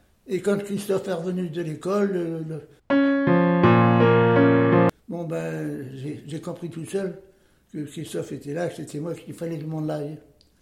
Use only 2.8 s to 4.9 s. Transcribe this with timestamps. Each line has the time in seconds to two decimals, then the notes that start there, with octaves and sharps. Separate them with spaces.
2.90 C#4
3.27 F3
3.63 A#2
4.00 A#3
4.36 C#4
4.72 F3